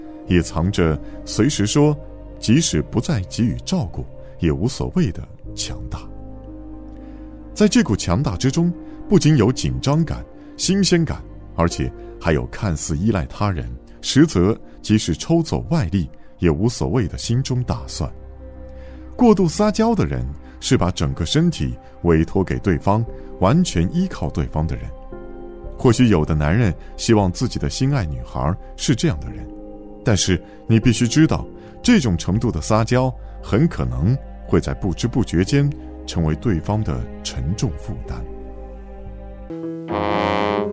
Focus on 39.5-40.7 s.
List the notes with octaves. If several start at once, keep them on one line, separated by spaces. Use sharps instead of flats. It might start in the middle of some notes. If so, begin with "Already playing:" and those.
Already playing: E3
E3
F2 G#2 F3
F3
F#2 F#3
G#3
G3
G#3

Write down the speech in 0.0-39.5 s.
也藏着随时说，即使不再给予照顾也无所谓的强大。在这股强大之中，不仅有紧张感、新鲜感，而且还有看似依赖他人，实则即使抽走外力也无所谓的心中打算。过度撒娇的人，是把整个身体委托给对方，完全依靠对方的人。或许有的男人希望自己的心爱女孩是这样的人，但是你必须知道，这种程度的撒娇很可能会在不知不觉间成为对方的沉重负担。